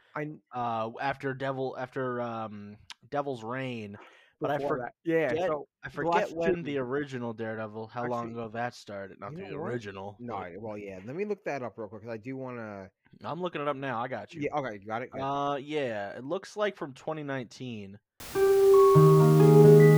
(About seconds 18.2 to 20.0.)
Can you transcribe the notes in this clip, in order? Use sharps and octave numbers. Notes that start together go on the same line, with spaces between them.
G4
C#6
D#3
A#3
G#4
G#3
B6